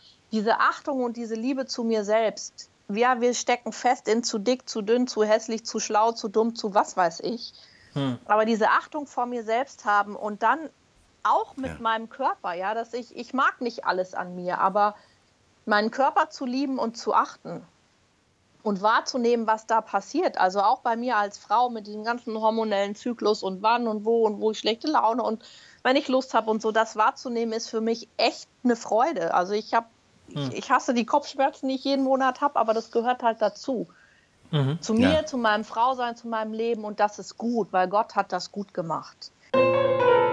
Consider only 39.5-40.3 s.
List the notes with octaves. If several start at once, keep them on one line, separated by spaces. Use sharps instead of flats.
A#2 C5
C#5
C5
B4
A#4
A4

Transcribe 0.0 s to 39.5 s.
Diese Achtung und diese Liebe zu mir selbst. Ja, wir stecken fest in zu dick, zu dünn, zu hässlich, zu schlau, zu dumm, zu was weiß ich. Hm. Aber diese Achtung vor mir selbst haben und dann auch mit ja. meinem Körper, ja, dass ich, ich mag nicht alles an mir, aber meinen Körper zu lieben und zu achten und wahrzunehmen, was da passiert. Also auch bei mir als Frau mit diesem ganzen hormonellen Zyklus und wann und wo und wo ich schlechte Laune und wenn ich Lust habe und so, das wahrzunehmen, ist für mich echt eine Freude. Also ich habe, hm. ich, ich, hasse die Kopfschmerzen, die ich jeden Monat habe, aber das gehört halt dazu. Mhm. Zu mir, ja. zu meinem Frausein, zu meinem Leben und das ist gut, weil Gott hat das gut gemacht.